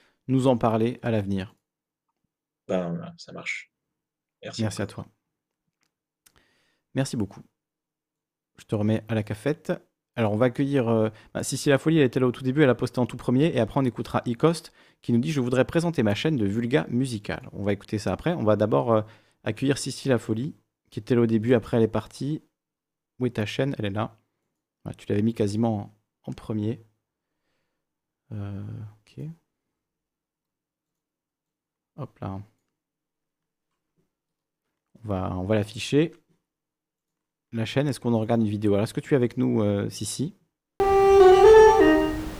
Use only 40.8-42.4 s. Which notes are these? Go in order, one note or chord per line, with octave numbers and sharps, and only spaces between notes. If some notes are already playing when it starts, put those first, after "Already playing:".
Already playing: G4
F#4
G4
A4
A4
G4
D#4